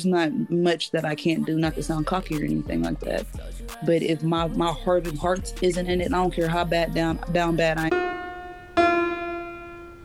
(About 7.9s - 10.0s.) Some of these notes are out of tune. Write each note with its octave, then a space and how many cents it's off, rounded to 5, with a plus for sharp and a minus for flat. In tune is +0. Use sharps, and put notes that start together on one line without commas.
F4 +45
F4 -25